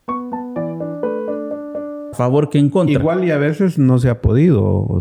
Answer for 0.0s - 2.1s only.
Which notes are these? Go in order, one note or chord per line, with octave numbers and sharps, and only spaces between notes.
B3 C#6
B3 A5
E3 D5
D4
A3 B4
D4
D4
D4